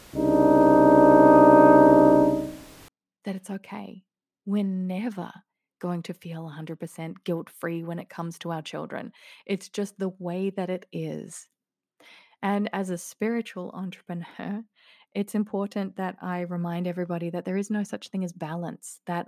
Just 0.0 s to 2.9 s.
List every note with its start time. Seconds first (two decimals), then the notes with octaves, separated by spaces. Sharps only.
0.16 C2 C#3 D4 D#4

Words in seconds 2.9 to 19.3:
that it's okay. We're never going to feel 100% guilt free when it comes to our children. It's just the way that it is. And as a spiritual entrepreneur, it's important that I remind everybody that there is no such thing as balance, that